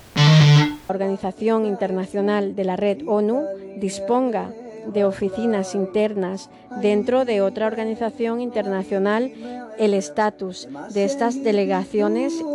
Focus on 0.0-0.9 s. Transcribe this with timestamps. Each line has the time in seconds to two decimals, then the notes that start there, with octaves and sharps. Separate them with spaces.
0.17 D3
0.27 D#3
0.41 D3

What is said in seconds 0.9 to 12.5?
Organización Internacional de la Red ONU disponga de oficinas internas dentro de otra organización internacional. El estatus de estas delegaciones